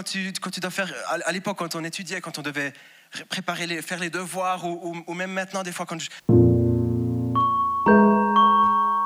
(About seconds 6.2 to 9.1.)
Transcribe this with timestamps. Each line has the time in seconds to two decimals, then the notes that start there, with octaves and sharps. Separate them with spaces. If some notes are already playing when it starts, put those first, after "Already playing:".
6.29 F2 A#2
7.35 C#6
7.86 G#3 B4 E5 A#5 G6
8.36 C#6